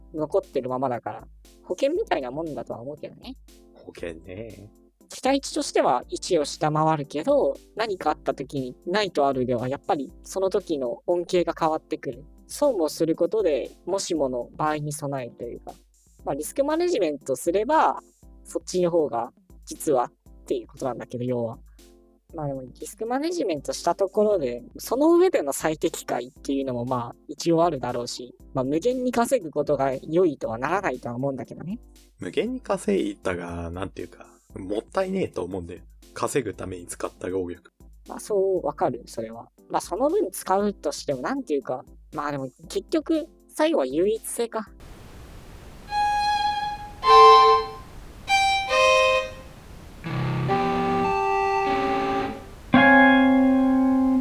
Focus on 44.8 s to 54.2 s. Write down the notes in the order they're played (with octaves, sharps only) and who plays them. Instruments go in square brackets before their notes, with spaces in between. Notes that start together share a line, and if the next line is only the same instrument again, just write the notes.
[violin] G#5
[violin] A4 G5 [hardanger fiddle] C6
[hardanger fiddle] G5
C5 D#5
[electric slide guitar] C3 E3
[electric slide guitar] F3 B3 D5 [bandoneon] G4
[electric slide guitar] A5
A3 C4 C#4
[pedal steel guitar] C4 C#5 F5 G#5